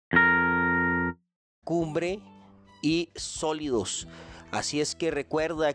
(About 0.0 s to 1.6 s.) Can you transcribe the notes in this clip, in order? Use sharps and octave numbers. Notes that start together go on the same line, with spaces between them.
F2 A#4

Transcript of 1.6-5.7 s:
cumbre y sólidos. Así es que recuerda